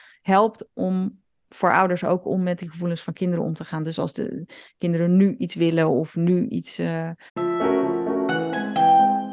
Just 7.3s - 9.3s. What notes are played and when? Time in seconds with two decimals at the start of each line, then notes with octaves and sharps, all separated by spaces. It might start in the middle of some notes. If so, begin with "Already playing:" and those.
7.36 F3 E5
7.60 A3 C#4 F#4 A#4
7.83 F3
8.06 A3 C#4 F#4 A#4
8.29 E3 F#5
8.52 C4 G#5
8.56 G#3
8.76 E3 G5
8.99 G#3 C4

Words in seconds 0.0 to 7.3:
helpt om voor ouders ook om met die gevoelens van kinderen om te gaan. Dus als de kinderen nu iets willen of nu iets eh